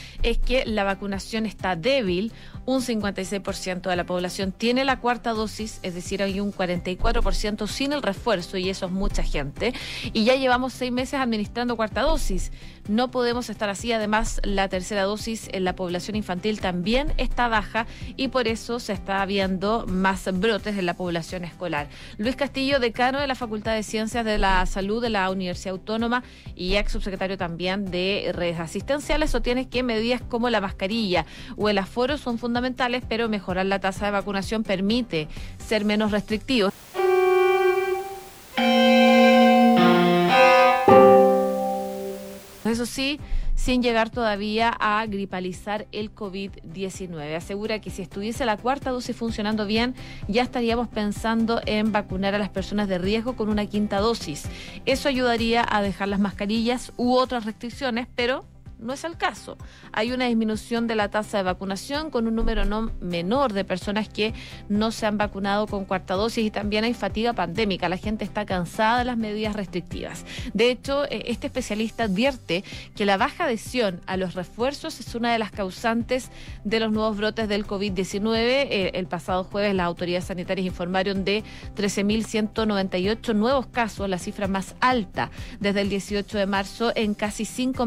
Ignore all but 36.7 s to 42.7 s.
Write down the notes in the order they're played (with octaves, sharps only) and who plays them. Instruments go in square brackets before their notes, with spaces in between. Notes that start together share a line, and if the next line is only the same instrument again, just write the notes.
[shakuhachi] F#4 [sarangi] G4
[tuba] A#3 [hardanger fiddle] C5 F#5 [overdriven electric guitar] G5
[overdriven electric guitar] F3
[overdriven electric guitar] B3 [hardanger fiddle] C5 G5
[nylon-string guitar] G3 C4 [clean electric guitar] G4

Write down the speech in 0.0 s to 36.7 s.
es que la vacunación está débil. Un 56% de la población tiene la cuarta dosis, es decir, hay un 44% sin el refuerzo y eso es mucha gente. Y ya llevamos seis meses administrando cuarta dosis. No podemos estar así. Además, la tercera dosis en la población infantil también está baja y por eso se está viendo más brotes en la población escolar. Luis Castillo, decano de la Facultad de Ciencias de la Salud de la Universidad Autónoma y ex subsecretario también de redes asistenciales, sostiene que medidas como la mascarilla o el aforo son fundamentales, pero mejorar la tasa de vacunación permite ser menos restrictivos.